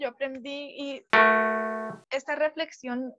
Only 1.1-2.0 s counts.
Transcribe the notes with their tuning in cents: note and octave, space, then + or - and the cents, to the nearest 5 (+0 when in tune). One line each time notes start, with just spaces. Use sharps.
A3 +0 F#4 +0 A#4 +30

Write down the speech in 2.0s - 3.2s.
esta reflexión